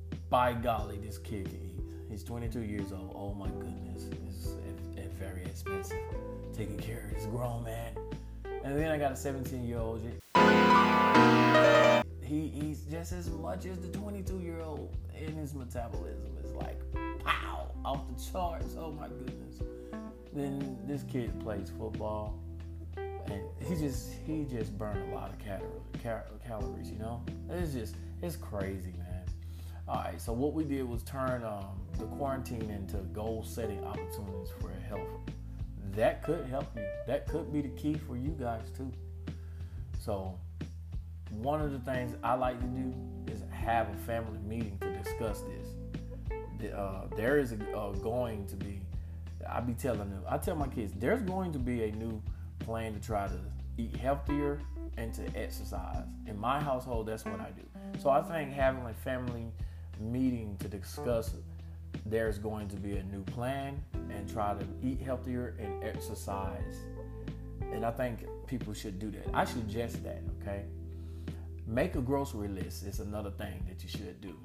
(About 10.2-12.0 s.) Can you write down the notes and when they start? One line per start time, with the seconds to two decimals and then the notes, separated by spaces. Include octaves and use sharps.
10.35 F#2 F3 G#3 B3 B5
10.48 F#6
10.70 B5
10.75 D6
11.14 B2 A#3 D#4 B5
11.54 D#5
11.64 D5
11.75 D#5
11.84 D5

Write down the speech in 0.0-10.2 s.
by golly, this kid can eat. He's 22 years old. Oh my goodness, it's, very expensive. Taking care of this grown man. And then I got a 17 year old.